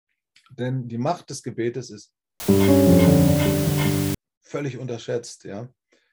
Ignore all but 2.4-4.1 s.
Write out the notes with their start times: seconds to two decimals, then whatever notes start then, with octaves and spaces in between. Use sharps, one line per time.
2.48 G2
2.68 C#4
2.87 F2
3.07 D3
3.27 D4
3.45 G3
3.66 D3
3.85 G2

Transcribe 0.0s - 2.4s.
Denn die Macht des Gebetes ist